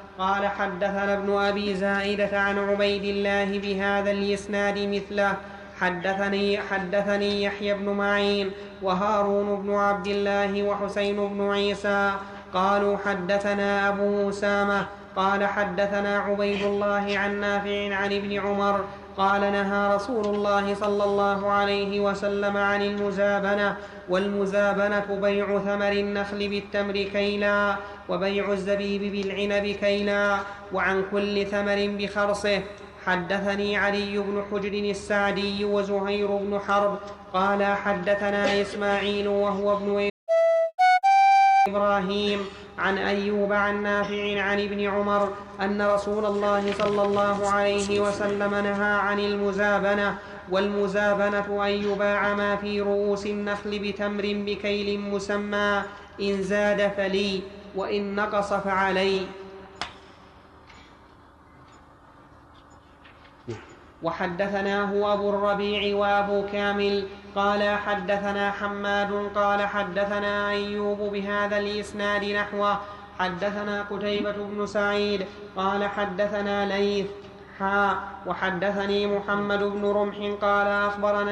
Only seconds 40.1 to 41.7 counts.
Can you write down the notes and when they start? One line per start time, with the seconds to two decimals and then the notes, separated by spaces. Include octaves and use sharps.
40.29 E5
40.79 F#5
41.03 G5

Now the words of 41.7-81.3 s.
إبراهيم عن أيوب عن نافع عن ابن عمر أن رسول الله صلى الله عليه وسلم نهى عن المزابنة والمزابنة أن يباع ما في رؤوس النخل بتمر بكيل مسمى إن زاد فلي وإن نقص فعلي. وحدثناه أبو الربيع وأبو كامل قال حدثنا حماد قال حدثنا أيوب بهذا الإسناد نحوه. حدثنا قتيبة بن سعيد قال حدثنا ليث حا وحدثني محمد بن رمح قال أخبرنا